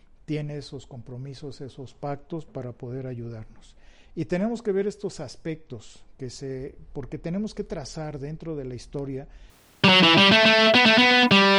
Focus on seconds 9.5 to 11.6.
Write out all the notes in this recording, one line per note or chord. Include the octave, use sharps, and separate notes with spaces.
G3
F#3
E3
G3
A3
A3
B3
A3
B3
G3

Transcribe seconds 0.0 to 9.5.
tiene esos compromisos, esos pactos para poder ayudarnos. Y tenemos que ver estos aspectos que se porque tenemos que trazar dentro de la historia